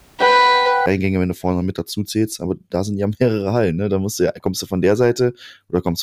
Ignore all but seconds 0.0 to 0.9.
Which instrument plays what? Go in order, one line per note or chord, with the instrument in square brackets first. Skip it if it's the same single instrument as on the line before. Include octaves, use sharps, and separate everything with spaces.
[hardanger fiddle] B4 [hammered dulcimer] F#5 G5